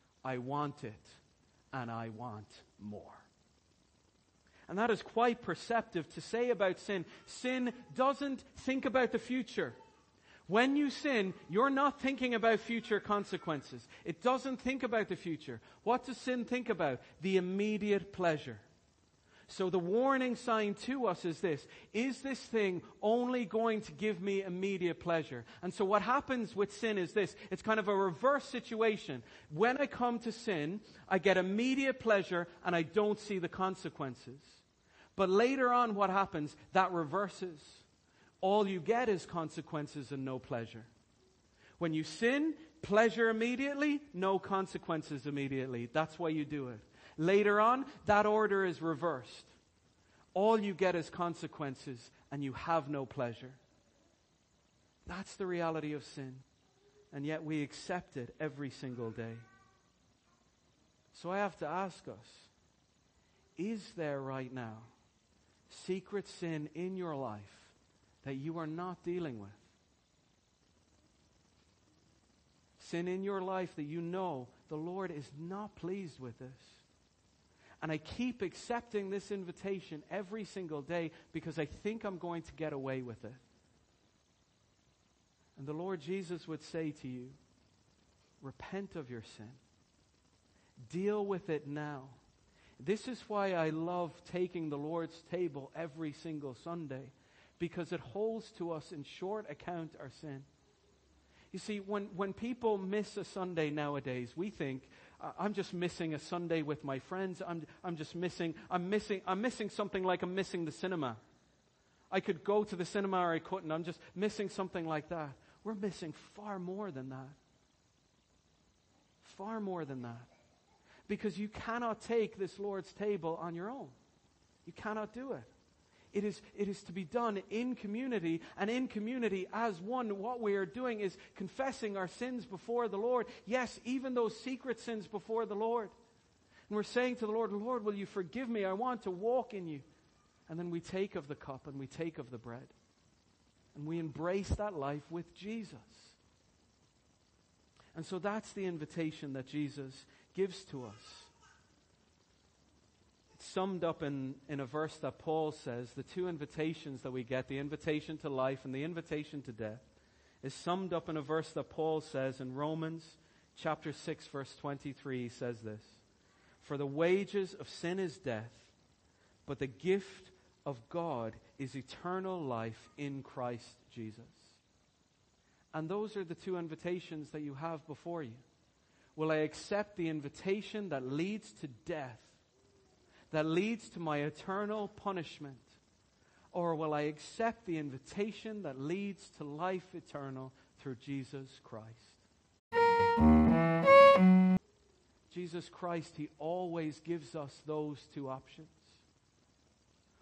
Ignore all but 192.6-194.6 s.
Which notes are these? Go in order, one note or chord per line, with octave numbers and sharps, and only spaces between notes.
A#4
D#2
E3
C#5
F#3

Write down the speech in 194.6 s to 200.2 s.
Jesus Christ, He always gives us those two options.